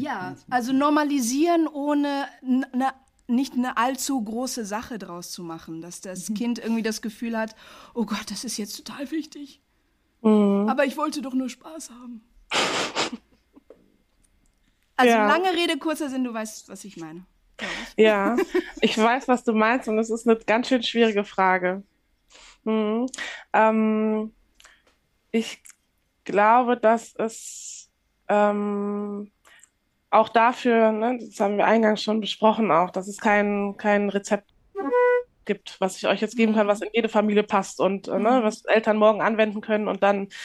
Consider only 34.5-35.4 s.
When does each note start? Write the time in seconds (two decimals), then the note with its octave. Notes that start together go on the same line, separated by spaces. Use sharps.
34.75 G4
34.82 C#4
34.89 B4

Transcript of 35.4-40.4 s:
gibt, was ich euch jetzt geben kann, was in jede Familie passt und äh, ne, mhm. was Eltern morgen anwenden können und dann